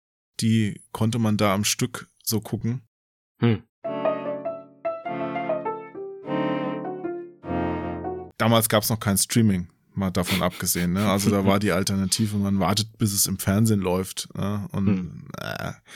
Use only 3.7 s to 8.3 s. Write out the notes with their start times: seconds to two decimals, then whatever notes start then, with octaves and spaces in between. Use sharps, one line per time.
3.84 C#3 F#3 A3 D4 E5
4.05 D#5
4.25 D5
4.45 E5
4.85 E5
5.05 C#3 F3 A3 F5
5.20 E5
5.35 F5
5.49 D#5
5.65 A4
5.95 G4
6.24 D3 F#3 A3 C4 D#4
6.85 F#4
7.04 F4
7.44 F2 C3 F3 A#3 D#4
8.04 F#4